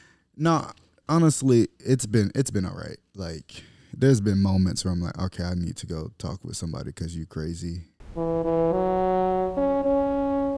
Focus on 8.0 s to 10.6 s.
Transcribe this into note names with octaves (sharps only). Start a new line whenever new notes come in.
E3
E3
F#3
C#4
C#4